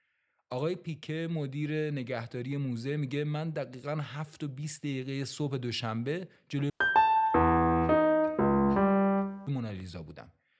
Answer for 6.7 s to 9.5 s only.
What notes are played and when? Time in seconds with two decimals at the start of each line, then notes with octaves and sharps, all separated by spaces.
6.80 G6
6.96 A5
7.34 E2
7.89 D#4
8.39 C#2
8.76 G3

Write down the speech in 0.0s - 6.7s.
آقای پیکه مدیر نگهداری موزه میگه من دقیقا 7 و 20 دقیقه صبح دوشنبه جلوی